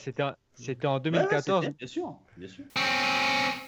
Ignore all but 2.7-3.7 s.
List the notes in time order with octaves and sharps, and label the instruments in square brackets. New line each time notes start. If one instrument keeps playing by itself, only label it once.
[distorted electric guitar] C4 C#4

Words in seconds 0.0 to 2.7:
C'était, en- c'était en Ouais, 2014. c'était- bien sûr, bien sûr.